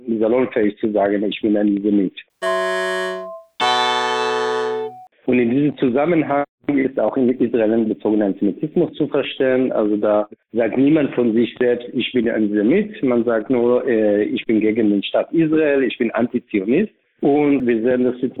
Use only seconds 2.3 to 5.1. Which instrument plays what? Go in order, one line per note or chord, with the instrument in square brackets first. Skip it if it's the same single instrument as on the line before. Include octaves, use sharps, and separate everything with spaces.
[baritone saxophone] F#3 [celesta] E5 C6
[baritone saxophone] B2 [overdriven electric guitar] A4 [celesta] F#5 D7